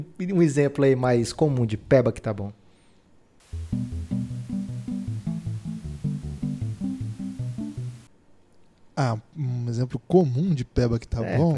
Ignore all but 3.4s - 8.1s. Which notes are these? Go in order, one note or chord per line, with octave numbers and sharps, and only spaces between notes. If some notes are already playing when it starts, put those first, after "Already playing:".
E2
B2 G3 B3
E2
B2 G3 B3
B2
G3 B3
B2
G3 B3
A2
E3 A3
A2
E3 A3
D2
D3 G3 B3
D2
D3 G3 B3
A2
G3 C4
A2
G3 C4
B2
A3 D4
B2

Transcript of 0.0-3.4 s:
um exemplo aí mais comum de peba que tá bom?